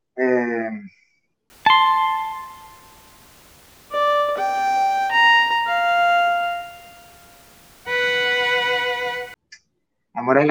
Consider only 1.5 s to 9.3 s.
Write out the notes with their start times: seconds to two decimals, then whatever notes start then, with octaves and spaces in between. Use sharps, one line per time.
1.66 A5 C6
3.92 D5
4.37 G5
5.11 A#5
5.67 F5
7.89 B4 F#5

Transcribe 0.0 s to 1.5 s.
eh,